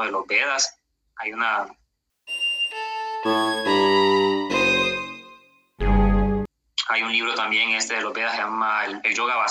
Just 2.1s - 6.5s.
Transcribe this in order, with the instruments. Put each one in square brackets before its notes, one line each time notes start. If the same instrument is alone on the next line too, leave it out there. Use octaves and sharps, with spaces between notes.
[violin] F7
A4
[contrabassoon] A2 [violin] G#6
[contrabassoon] G2 [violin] A#5 B5
[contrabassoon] F#1 [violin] C5 D#6
[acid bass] F#1 [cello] G2 [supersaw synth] G#4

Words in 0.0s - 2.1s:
De los Vedas. Hay una